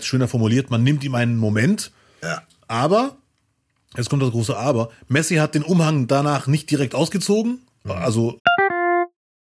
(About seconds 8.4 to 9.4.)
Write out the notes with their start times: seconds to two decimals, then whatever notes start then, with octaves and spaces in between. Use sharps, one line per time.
8.47 F5
8.58 G4
8.70 F4